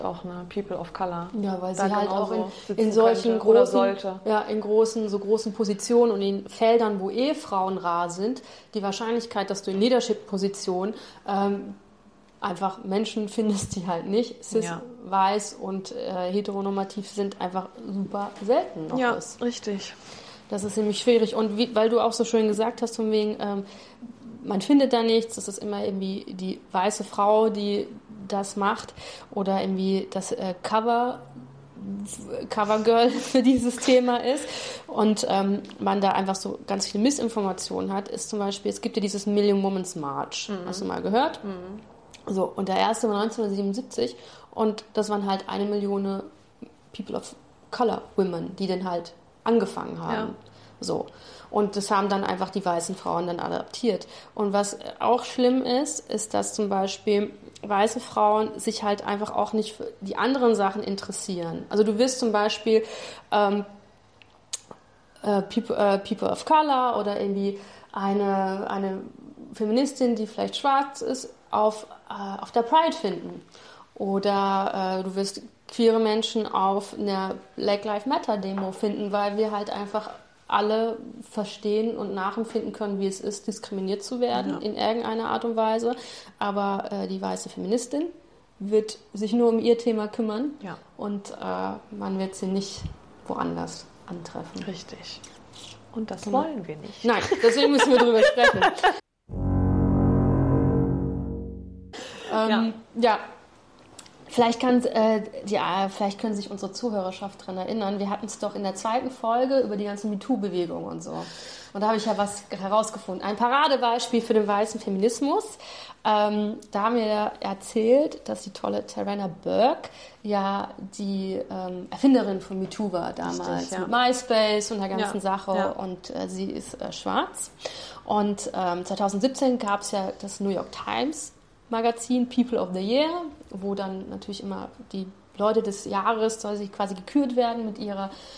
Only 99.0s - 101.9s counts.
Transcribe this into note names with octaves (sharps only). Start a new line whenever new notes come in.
F#1 C2